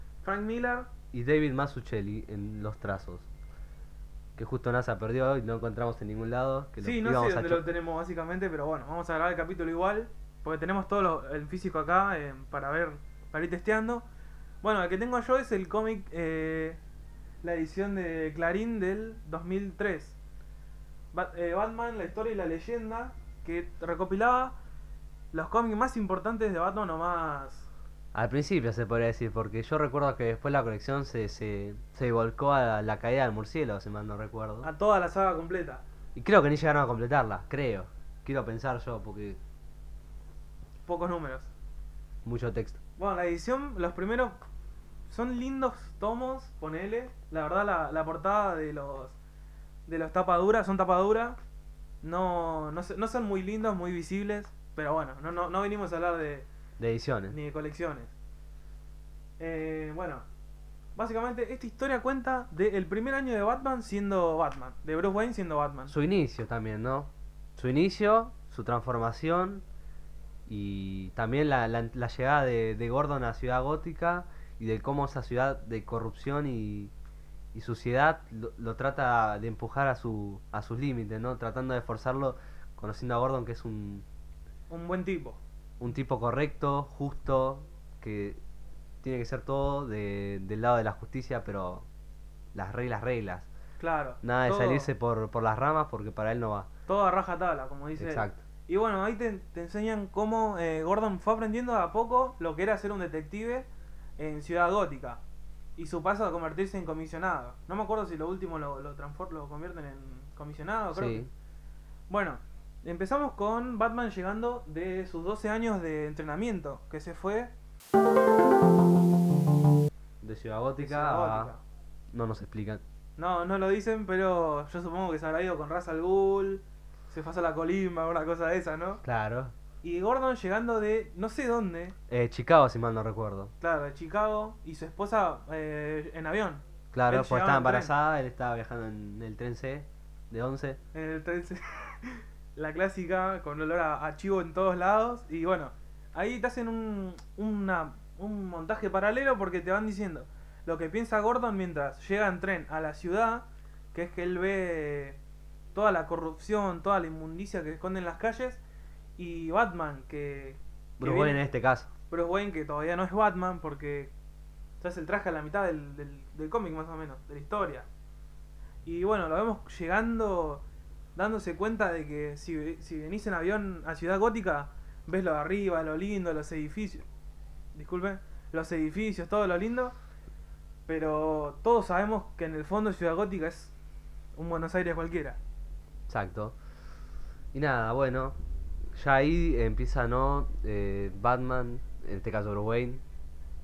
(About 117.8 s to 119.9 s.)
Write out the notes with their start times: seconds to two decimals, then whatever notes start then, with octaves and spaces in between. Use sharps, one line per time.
117.94 A3 G4
118.05 A#4
118.11 A3
118.16 C5
118.27 A3 A4
118.39 F4
118.44 C4
118.51 G4
118.62 F3 A4
118.79 F3
118.96 F3
119.13 F3
119.30 D3
119.47 D3
119.64 D3